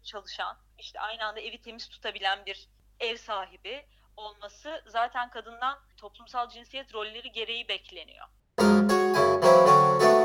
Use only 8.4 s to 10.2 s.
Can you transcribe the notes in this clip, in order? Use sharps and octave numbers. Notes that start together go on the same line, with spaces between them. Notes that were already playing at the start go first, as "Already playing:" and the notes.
A#1 F#2 G#3 D#4 A#4 F5
F#4 G#4 C#5
F#2 C#3 E4 G#5
E3 F#3 A#3 C4 C#4 E4
D3 F#3 C4 C#4
A3 B3 D4 D#4 F#4 A4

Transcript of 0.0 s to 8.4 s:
çalışan, işte aynı anda evi temiz tutabilen bir ev sahibi olması zaten kadından toplumsal cinsiyet rolleri gereği bekleniyor.